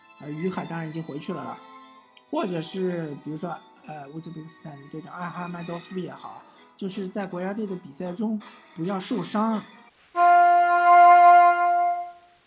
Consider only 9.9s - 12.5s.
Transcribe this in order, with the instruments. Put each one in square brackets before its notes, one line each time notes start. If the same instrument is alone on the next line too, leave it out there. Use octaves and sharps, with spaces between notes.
[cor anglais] F4 [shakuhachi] F5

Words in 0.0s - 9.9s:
呃，于海当然已经回去了了，或者是比如说，呃，乌兹别克斯坦的队长阿哈迈多夫也好，就是在国家队的比赛中不要受伤，